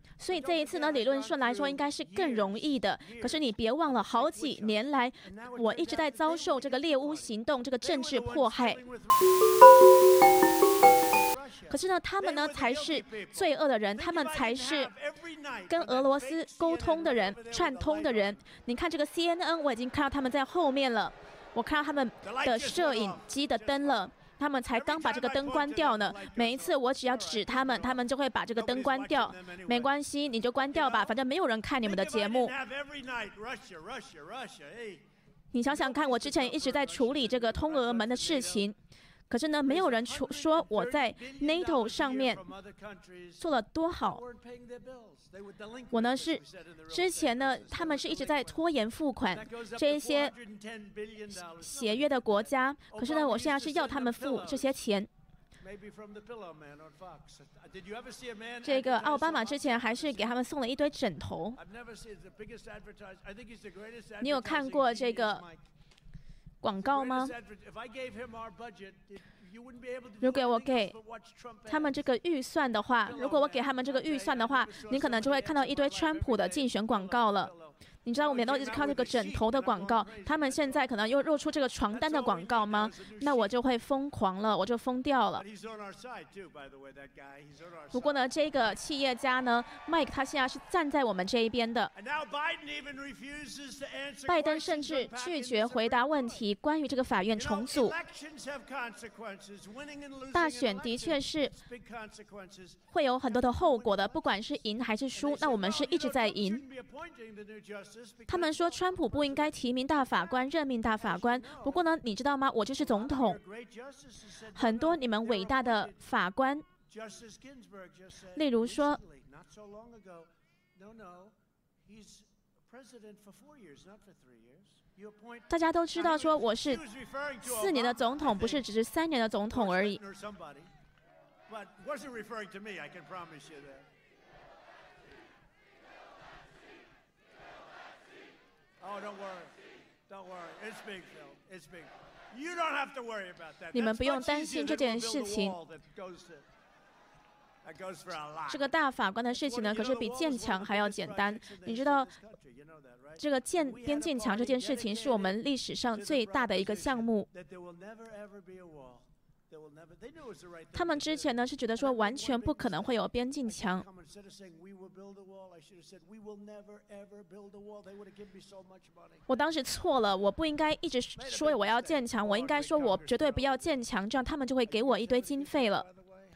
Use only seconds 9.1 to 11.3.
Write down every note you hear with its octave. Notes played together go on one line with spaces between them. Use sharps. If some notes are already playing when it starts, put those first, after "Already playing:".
Already playing: C6
F#4
A4
C5 B5
F#4
F#4
E4 G5
E4
G4
B4 G5
E4
A5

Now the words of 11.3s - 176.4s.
可是呢，他们呢才是罪恶的人，他们才是跟俄罗斯沟通的人、串通的人。你看这个 CNN，我已经看到他们在后面了。我看到他们的摄影机的灯了，他们才刚把这个灯关掉呢。每一次我只要指他们，他们就会把这个灯关掉。没关系，你就关掉吧，反正没有人看你们的节目。你想想看，我之前一直在处理这个通俄门的事情。可是呢，没有人说说我在 NATO 上面 做了多好。我呢是之前呢，他们是一直在拖延付款这一些协约的国家。可是呢，我现在是要他们付这些钱。这个奥巴马之前还是给他们送了一堆枕头。你有看过这个？广告吗？如果我给他们这个预算的话，如果我给他们这个预算的话，你可能就会看到一堆川普的竞选广告了。你知道我们都一直看这个枕头的广告，他们现在可能又露出这个床单的广告吗？那我就会疯狂了，我就疯掉了。不过呢，这个企业家呢，Mike 他现在是站在我们这一边的。拜登甚至拒绝回答问题，关于这个法院重组。大选的确是会有很多的后果的，不管是赢还是输，那我们是一直在赢。他们说川普不应该提名大法官、任命大法官。不过呢，你知道吗？我就是总统。很多你们伟大的法官，例如说，大家都知道说我是四年的总统，不是只是三年的总统而已。你们不用担心这件事情。这个大法官的事情呢，可是比建墙还要简单。你知道，这个建边境墙这件事情是我们历史上最大的一个项目。他们之前呢是觉得说完全不可能会有边境墙。我当时错了，我不应该一直说我要建墙，我应该说我绝对不要建墙，这样他们就会给我一堆经费了。